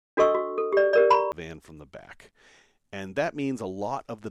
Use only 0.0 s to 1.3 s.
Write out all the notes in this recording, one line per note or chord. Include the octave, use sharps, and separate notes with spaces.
D4 F#4 A4 D#5 C#6 E6
F#4
A4
G4 D5
G4 A#4 D5
A#5 B5 C#6